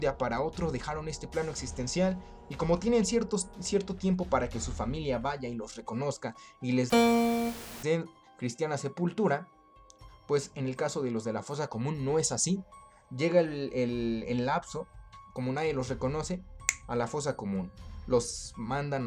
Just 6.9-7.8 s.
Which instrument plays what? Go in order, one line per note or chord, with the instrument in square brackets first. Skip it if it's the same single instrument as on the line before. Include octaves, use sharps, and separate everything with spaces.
[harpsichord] A#3